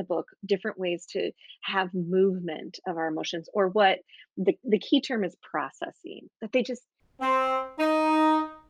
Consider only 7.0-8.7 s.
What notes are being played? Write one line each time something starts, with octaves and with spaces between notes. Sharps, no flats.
C4
D#4